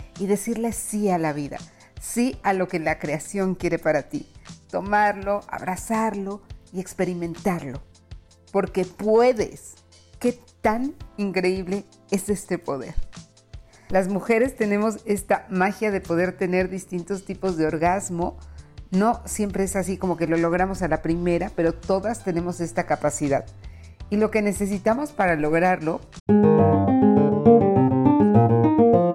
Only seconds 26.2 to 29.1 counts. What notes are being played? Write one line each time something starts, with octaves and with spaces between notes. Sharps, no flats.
G#3
D#3
G2
D4
C4
G#3
D3
D3
A#3
G3
C3
C3
D4
G#3
A#2
A#2
D#4
A#3
F3